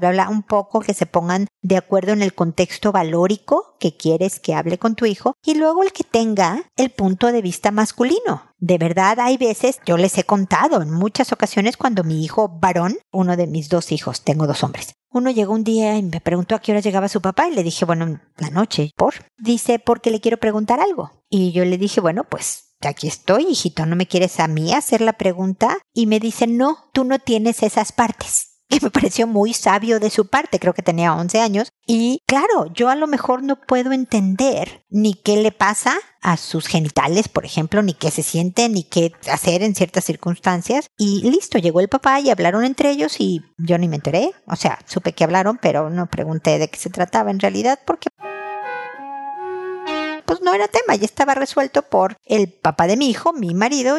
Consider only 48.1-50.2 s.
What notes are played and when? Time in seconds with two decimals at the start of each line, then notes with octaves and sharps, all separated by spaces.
48.20 G4 D#5 G#5
48.62 B4 C5
48.97 C#4
49.36 F#4
49.87 D#4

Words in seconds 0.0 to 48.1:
bla, bla, un poco que se pongan de acuerdo en el contexto valórico que quieres que hable con tu hijo, y luego el que tenga el punto de vista masculino, de verdad, hay veces, yo les he contado en muchas ocasiones cuando mi hijo varón, uno de mis dos hijos, tengo dos hombres, uno llegó un día y me preguntó a qué hora llegaba su papá y le dije, bueno, la noche, ¿por? Dice, porque le quiero preguntar algo. Y yo le dije, bueno, pues aquí estoy, hijito, ¿no me quieres a mí hacer la pregunta? Y me dice, no, tú no tienes esas partes que me pareció muy sabio de su parte, creo que tenía 11 años. Y claro, yo a lo mejor no puedo entender ni qué le pasa a sus genitales, por ejemplo, ni qué se siente, ni qué hacer en ciertas circunstancias. Y listo, llegó el papá y hablaron entre ellos y yo ni me enteré. O sea, supe que hablaron, pero no pregunté de qué se trataba en realidad porque